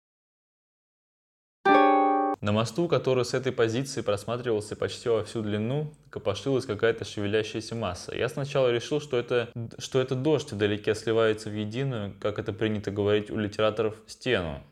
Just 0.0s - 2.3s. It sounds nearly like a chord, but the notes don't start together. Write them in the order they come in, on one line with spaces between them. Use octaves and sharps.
G4 D4 G#4 C#5